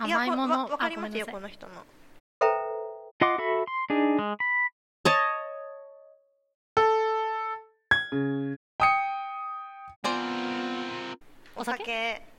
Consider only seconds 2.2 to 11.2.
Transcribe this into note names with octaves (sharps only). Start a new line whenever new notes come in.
A4 B4 C5 E5 G5 A#5
F4 D#5 F#5 C6 D6
F#4 A4 E5 B5
C6
D4 D#4 G#4
G#3
B5
C#5 D#5 A5
A4
G#6
C#3
G5 D#6 C#7
B3 C4 F4 A#4 C5 D5 G#5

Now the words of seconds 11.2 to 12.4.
お酒？酒。